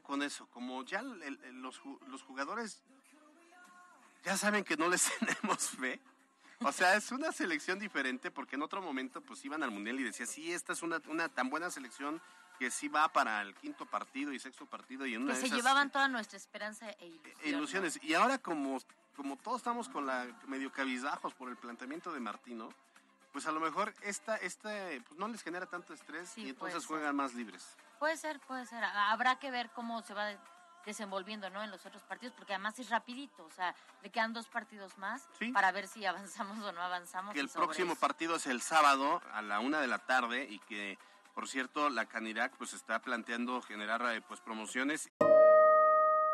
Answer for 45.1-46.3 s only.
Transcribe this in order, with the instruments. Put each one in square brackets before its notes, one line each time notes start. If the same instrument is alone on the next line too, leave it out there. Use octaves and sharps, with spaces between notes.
[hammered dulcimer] D#5